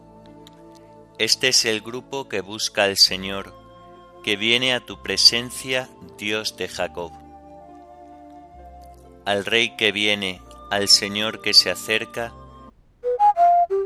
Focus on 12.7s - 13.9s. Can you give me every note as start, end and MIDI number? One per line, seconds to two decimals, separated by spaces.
13.04 13.15 71
13.19 13.30 80
13.37 13.63 77
13.70 13.81 67